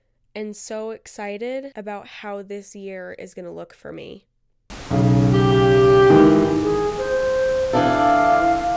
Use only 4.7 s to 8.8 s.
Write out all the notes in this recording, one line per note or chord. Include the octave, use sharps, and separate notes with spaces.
B1 C#3
G4
G#2 D#3 E3
G#4
C5
E3 D4 A4 F5